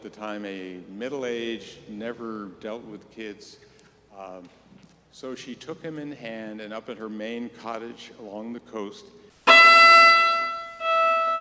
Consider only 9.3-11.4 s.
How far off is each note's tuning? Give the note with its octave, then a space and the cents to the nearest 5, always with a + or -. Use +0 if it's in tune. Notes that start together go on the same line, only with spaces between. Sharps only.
E5 +25
E5 -5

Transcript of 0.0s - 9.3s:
the time, a middle aged, never dealt with kids. Um, so she took him in hand, and up at her Maine cottage along the coast,